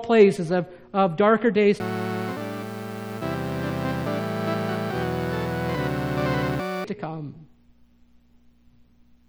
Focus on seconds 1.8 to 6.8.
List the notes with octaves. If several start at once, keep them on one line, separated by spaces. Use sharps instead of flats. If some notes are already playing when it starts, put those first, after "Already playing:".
Already playing: A2 F#3
C4
A2 G3 D4
E2 C3 G3 E4
D4
C4
A2 E3 G3 D4
E4
F#4
E2 B2 F#3 G4
A4
C5
D2 C3 F#3 B4
D5
C5
B4
C5
F#3 D5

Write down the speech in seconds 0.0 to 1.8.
places of, of darker days